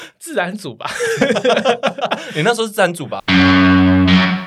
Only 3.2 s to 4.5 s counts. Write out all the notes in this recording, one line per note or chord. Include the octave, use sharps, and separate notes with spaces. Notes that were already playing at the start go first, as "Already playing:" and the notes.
F#2
F#2